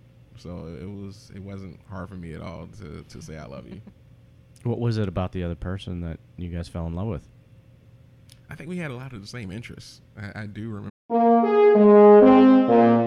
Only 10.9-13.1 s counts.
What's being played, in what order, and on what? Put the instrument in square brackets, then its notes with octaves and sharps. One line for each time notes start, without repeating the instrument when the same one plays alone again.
[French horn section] A#3
G#4
G#3
C4
A#2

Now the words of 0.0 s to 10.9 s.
So it was it wasn't hard for me at all to to say I love you. What was it about the other person that you guys fell in love with? I think we had a lot of the same interests. I, I do remember.